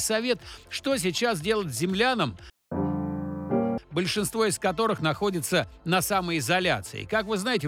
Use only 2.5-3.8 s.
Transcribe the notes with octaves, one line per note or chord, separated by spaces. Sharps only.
F2 D3 G3
A#2 G3 A#3 C#4 G4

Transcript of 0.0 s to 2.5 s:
совет, что сейчас делать землянам,